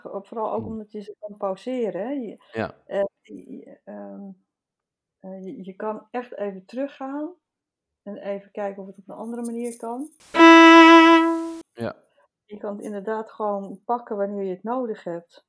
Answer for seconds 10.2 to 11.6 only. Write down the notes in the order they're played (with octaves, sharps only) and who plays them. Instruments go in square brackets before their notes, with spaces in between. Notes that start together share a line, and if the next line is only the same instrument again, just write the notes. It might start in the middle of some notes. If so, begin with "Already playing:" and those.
[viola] E4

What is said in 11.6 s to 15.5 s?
Ja. Je kan het inderdaad gewoon pakken wanneer je het nodig hebt.